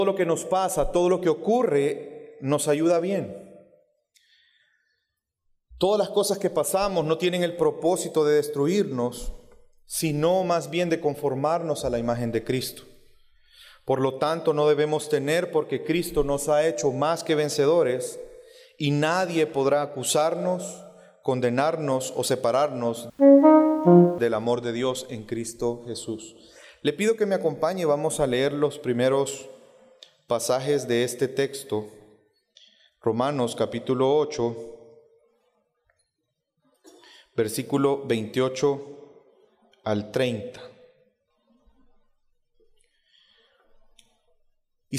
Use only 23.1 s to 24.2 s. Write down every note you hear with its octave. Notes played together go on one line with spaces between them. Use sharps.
C#4
D#4
F3